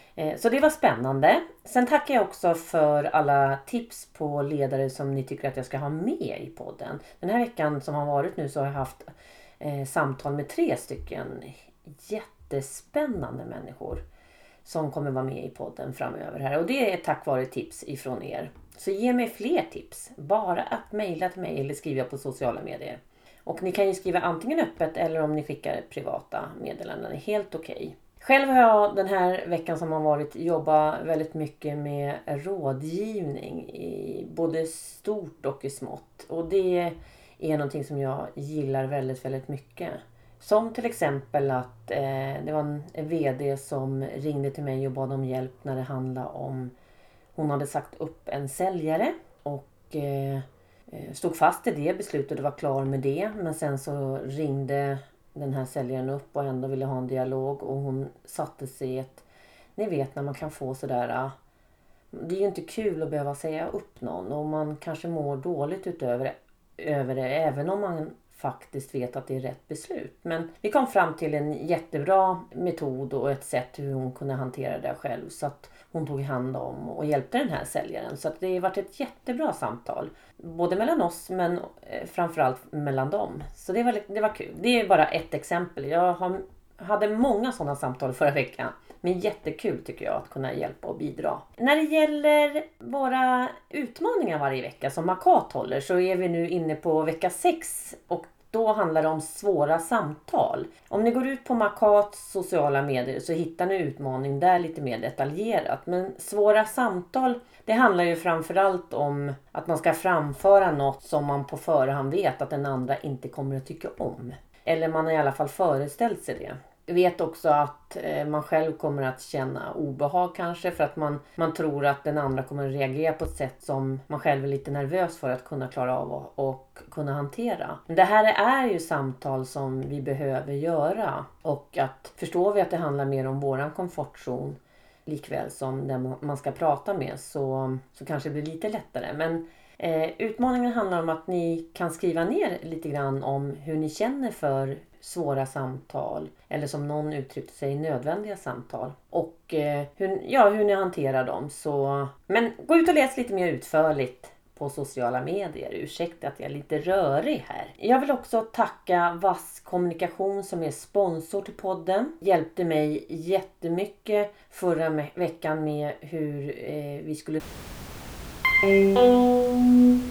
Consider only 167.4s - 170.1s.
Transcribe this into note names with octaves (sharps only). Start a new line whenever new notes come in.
C6
G3
B3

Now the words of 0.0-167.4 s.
Eh, så det var spännande. Sen tackar jag också för alla tips på ledare som ni tycker att jag ska ha med i podden. Den här veckan som har varit nu så har jag haft eh, samtal med tre stycken jättespännande människor som kommer vara med i podden framöver här och det är tack vare tips ifrån er. Så ge mig fler tips. Bara att mejla till mig eller skriva på sociala medier. Och ni kan ju skriva antingen öppet eller om ni skickar privata meddelanden. Helt okej. Okay. Själv har jag den här veckan som har varit jobbat väldigt mycket med rådgivning i både stort och i smått. Och det är någonting som jag gillar väldigt, väldigt mycket. Som till exempel att eh, det var en VD som ringde till mig och bad om hjälp när det handlade om hon hade sagt upp en säljare och eh, eh stod fast i det beslutet och var klar med det. Men sen så ringde den här säljaren upp och ändå ville ha en dialog och hon satte sig i ett... Ni vet när man kan få sådär... Äh, det är ju inte kul att behöva säga upp någon och man kanske mår dåligt utöver över det även om man faktiskt vet att det är rätt beslut. Men vi kom fram till en jättebra metod och ett sätt hur hon kunde hantera det själv. Så att hon tog hand om och hjälpte den här säljaren. Så att det har varit ett jättebra samtal. Både mellan oss men eh, framförallt mellan dem. Så det var, det var kul. Det är bara ett exempel. Jag har, hade många sådana samtal förra veckan. Men jättekul tycker jag att kunna hjälpa och bidra. När det gäller våra utmaningar varje vecka som Makat håller så är vi nu inne på vecka 6 och då handlar det om svåra samtal. Om ni går ut på Makats sociala medier så hittar ni utmaning där lite mer detaljerat. Men svåra samtal, det handlar ju framförallt om att man ska framföra något som man på förhand vet att den andra inte kommer att tycka om. Eller man har i alla fall föreställt sig det vet också att eh, man själv kommer att känna obehag kanske för att man, man tror att den andra kommer att reagera på ett sätt som man själv är lite nervös för att kunna klara av och, och kunna hantera. Men det här är ju samtal som vi behöver göra och att förstår vi att det handlar mer om våran komfortzon likväl som den man ska prata med så, så kanske det blir lite lättare. Men eh, utmaningen handlar om att ni kan skriva ner lite grann om hur ni känner för svåra samtal eller som någon uttryckte sig nödvändiga samtal. Och eh, hur, ja, hur ni hanterar dem. Så, men gå ut och läs lite mer utförligt på sociala medier. Ursäkta att jag är lite rörig här. Jag vill också tacka Vass Kommunikation som är sponsor till podden. Hjälpte mig jättemycket förra veckan med hur eh, vi skulle